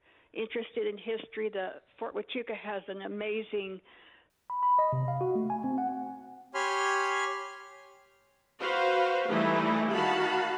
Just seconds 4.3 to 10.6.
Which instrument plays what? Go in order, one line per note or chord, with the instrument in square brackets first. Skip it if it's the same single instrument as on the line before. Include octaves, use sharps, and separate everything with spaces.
[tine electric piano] B5
B5
D#5
C3
F5
F#4
A3
G#5
C4
F#5
[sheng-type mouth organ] G4 C#5 G#5 B5 C6 F6
[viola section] F#4 B4 C5 F5
E3 G3 A3 D#4 E4
D#3 F#4 F5 A5 B5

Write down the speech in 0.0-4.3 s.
interested in history, the Fort Huachuca has an amazing